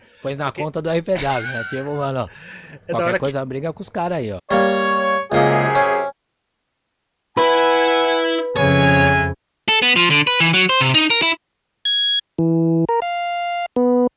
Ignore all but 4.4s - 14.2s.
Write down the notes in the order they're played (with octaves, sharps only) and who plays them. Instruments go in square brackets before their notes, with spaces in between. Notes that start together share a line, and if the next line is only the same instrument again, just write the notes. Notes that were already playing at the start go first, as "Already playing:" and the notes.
[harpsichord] G3 A#3 [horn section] C#5
[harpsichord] C#2 A#3 D#5 [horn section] F#2 C3 G#4
[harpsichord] C#4
[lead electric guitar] E4 E5 [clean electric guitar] B4 [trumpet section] F#5 G#5
[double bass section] F2 C#3 [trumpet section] G#3 E4 G#5 [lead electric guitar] C#5
[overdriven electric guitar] A4
B3
F3
D3
B4
E3
F#3
C5
C3
D#4
A#4
E4
[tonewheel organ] G#6
E3
A#4
F5
B3